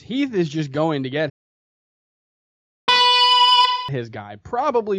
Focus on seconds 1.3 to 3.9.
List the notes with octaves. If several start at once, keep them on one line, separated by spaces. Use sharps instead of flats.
B4